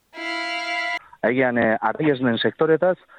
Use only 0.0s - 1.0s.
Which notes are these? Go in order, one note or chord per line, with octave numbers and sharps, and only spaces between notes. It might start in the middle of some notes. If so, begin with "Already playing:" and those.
E4 F5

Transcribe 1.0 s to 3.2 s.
aigean e, arriesnen sektoretaz,